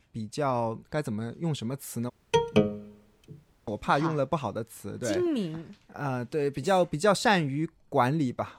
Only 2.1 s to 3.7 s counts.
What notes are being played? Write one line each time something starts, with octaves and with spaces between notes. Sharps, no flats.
A#4
G#2